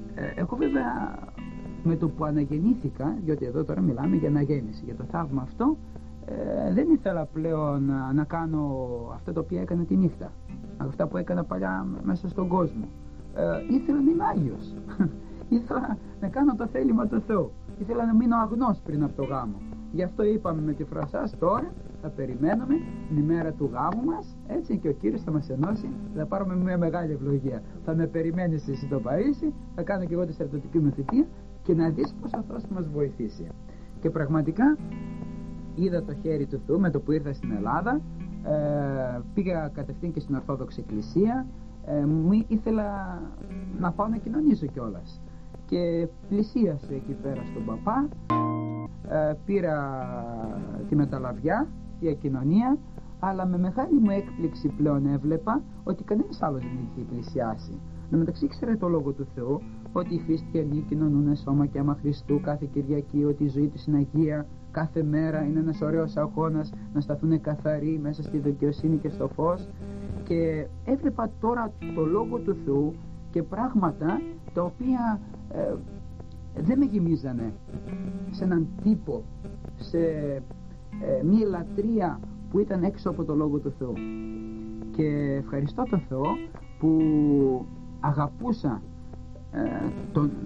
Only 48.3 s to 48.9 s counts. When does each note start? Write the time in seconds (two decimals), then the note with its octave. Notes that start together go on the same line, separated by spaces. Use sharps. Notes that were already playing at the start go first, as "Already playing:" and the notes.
Already playing: A#2 A#3 D#4 C6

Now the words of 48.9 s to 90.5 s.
ε, πήρα τη μεταλαβιά η κοινωνία αλλά με μεγάλη μου έκπληξη πλέον έβλεπα ότι κανένας άλλος δεν είχε πλησιάσει Εν μεταξύ ήξερε το λόγο του Θεού ότι οι χριστιανοί κοινωνούν σώμα και άμα Χριστού κάθε Κυριακή, ότι η ζωή τους είναι Αγία, κάθε μέρα είναι ένας ωραίος αγώνας να σταθούν καθαροί μέσα στη δικαιοσύνη και στο φως. Και έβλεπα τώρα το Λόγο του Θεού και πράγματα τα οποία ε, δεν με γεμίζανε σε έναν τύπο, σε ε, μία λατρεία που ήταν έξω από το Λόγο του Θεού. Και ευχαριστώ τον Θεό που αγαπούσα ε, τον,